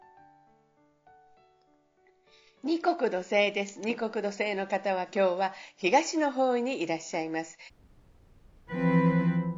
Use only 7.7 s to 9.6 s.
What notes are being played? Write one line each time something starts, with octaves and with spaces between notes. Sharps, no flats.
E3 F3 C4 B4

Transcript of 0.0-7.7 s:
二国土星です。二国土星の方は今日は東の方位にいらっしゃいます。